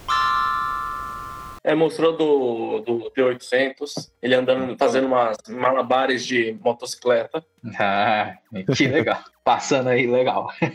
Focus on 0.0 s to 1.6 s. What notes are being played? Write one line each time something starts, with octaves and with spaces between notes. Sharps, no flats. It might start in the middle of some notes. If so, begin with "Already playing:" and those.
C6 D6 E6 F6 A6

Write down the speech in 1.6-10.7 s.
É, mostrou do, do T800, ele andando, fazendo umas malabares de motocicleta. Ah, que legal. Passando aí, legal.